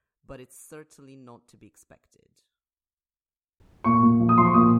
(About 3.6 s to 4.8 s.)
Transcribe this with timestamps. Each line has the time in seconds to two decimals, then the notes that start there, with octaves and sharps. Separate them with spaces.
3.84 A#2 C#6
4.03 A#2
4.20 F3
4.29 D#6
4.38 F3 C6
4.46 C#6
4.54 A#2 D#6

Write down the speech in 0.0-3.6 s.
but it's certainly not to be expected.